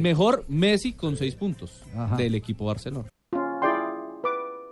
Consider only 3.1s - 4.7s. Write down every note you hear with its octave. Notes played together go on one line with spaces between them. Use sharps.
C#4 F4
E4 F4 G#4 D5 G5 C6
B4 D6